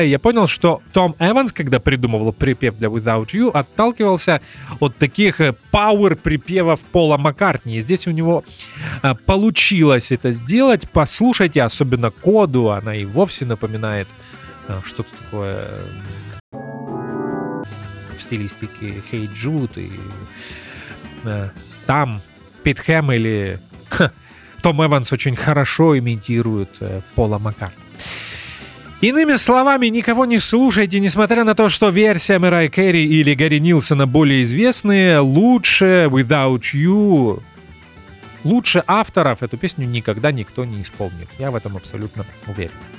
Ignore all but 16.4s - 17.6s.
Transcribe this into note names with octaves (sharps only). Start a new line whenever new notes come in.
A#2 C#3 A3 A#3 C4 C#5
B2 D#3 G3 E4 F#4 G#4
A#3 D4 E4 F#4 G4
E3 C4 D4